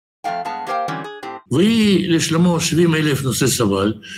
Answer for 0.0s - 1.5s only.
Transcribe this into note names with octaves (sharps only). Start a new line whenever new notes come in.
F2 G3 A3 F5 G5
G2 G#3 B3 F5 A5
A#3 G4 A#4 C5 F5 G5
D3 E3 F#3 G3 C4 C#4
G#4
A2 C4 G4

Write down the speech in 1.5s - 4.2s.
Вы лишь Шломо Швим Нусе Саваль,